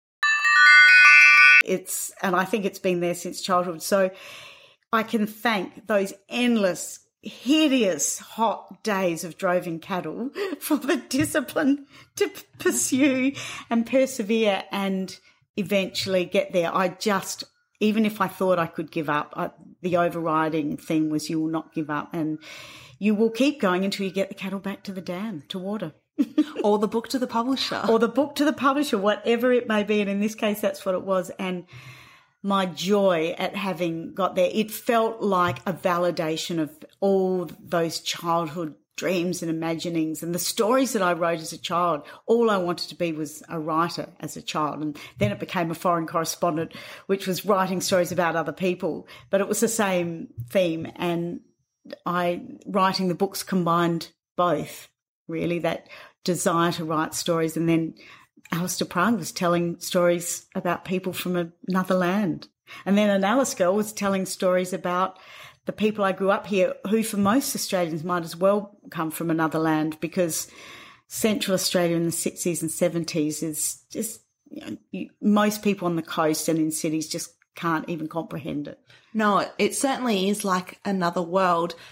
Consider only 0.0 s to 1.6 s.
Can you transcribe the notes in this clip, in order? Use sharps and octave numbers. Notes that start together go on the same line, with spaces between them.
D6 A6
D6
A#6
F#6
C7
F#6
F#6 C#7 D#7
D6 D7 E7
F#6 D7 E7
F#6 C#7 D#7